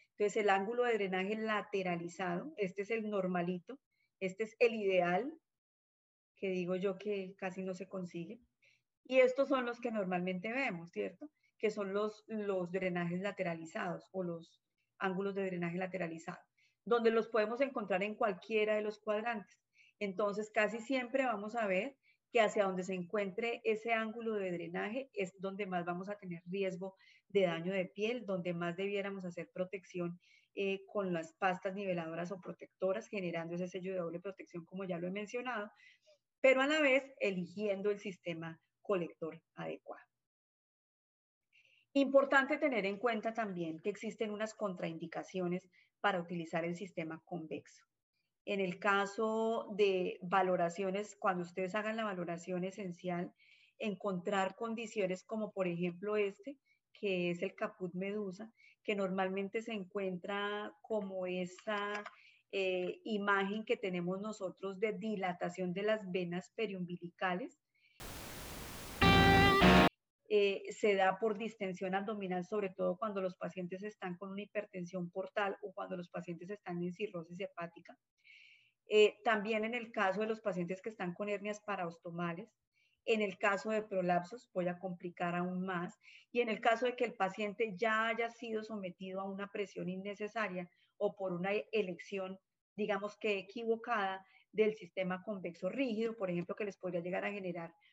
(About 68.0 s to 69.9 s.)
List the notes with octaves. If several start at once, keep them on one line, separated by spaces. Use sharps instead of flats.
A1 F2 G4
C2 F2 D#3 F#3